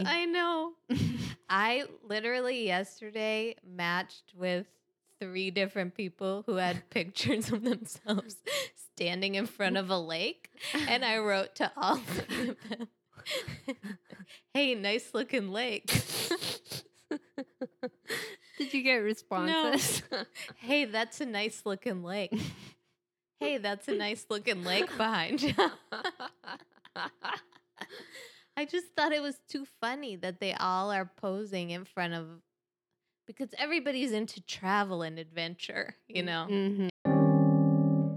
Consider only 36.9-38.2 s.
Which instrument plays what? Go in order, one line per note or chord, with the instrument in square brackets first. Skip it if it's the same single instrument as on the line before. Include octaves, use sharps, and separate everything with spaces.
[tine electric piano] D#3 G3 C4 C#4 D5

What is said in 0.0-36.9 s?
I know. I literally yesterday matched with three different people who had pictures of themselves standing in front of a lake. And I wrote to all of them, Hey, nice looking lake. Did you get responses? Hey, that's a nice looking lake. Hey, that's a nice looking lake behind you. I just thought it was too funny that they all are posing in front of because everybody's into travel and adventure, you know, Mhm.